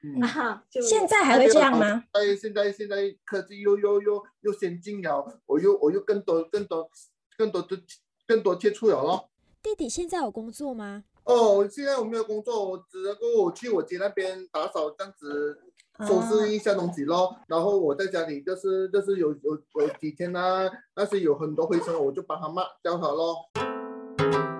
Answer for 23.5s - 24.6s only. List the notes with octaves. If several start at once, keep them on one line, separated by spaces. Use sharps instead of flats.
A3 B3 C4
D#3 E3 C4 C#4 G#4
C4 E4 G4